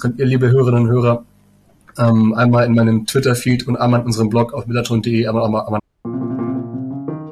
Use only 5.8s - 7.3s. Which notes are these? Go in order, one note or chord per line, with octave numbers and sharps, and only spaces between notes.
A#2
C3
A#2
C3
A#2
C3
A#2
C3
C#3
D#3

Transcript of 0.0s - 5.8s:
könnt ihr, liebe Hörerinnen und Hörer, ähm, einmal in meinem Twitter-Feed und einmal in unserem Blog auf millatron.de einmal, einmal, einmal